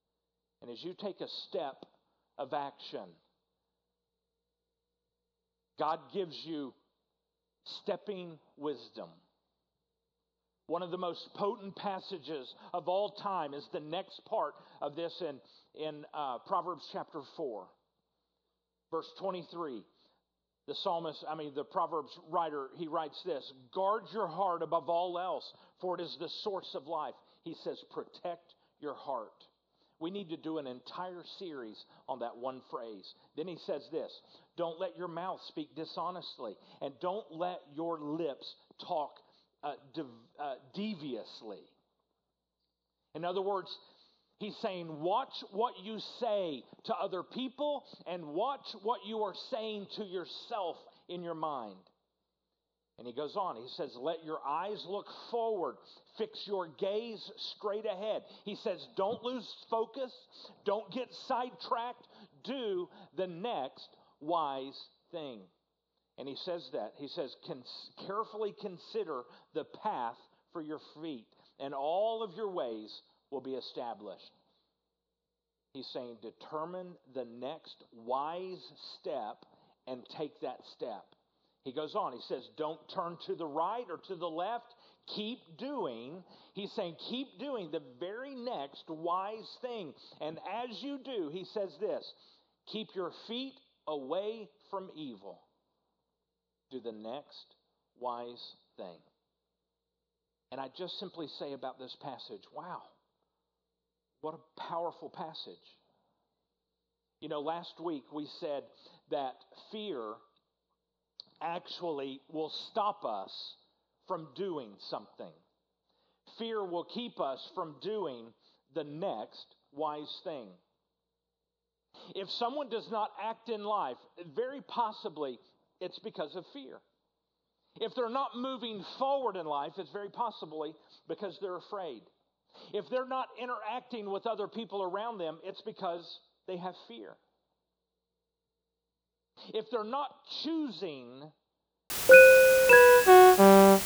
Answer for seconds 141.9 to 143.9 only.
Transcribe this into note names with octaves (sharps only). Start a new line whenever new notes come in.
C5 F#6 D#7
B4 G#6 E7
F#4
G3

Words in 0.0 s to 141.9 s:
And as you take a step of action, God gives you stepping wisdom. One of the most potent passages of all time is the next part of this in, in uh, Proverbs chapter 4, verse 23. The psalmist, I mean, the Proverbs writer, he writes this Guard your heart above all else, for it is the source of life. He says, Protect your heart. We need to do an entire series on that one phrase. Then he says this Don't let your mouth speak dishonestly, and don't let your lips talk uh, uh, deviously. In other words, he's saying, watch what you say to other people and watch what you are saying to yourself in your mind. And he goes on, he says, Let your eyes look forward, fix your gaze straight ahead. He says, Don't lose focus, don't get sidetracked, do the next wise thing. And he says that. He says, carefully consider the path for your feet, and all of your ways will be established. He's saying, determine the next wise step and take that step. He goes on, he says, don't turn to the right or to the left. Keep doing. He's saying, keep doing the very next wise thing. And as you do, he says this keep your feet away from evil do the next wise thing. And I just simply say about this passage, wow, what a powerful passage. You know, last week we said that fear actually will stop us from doing something. Fear will keep us from doing the next wise thing. If someone does not act in life, very possibly it's because of fear. If they're not moving forward in life, it's very possibly because they're afraid. If they're not interacting with other people around them, it's because they have fear. If they're not choosing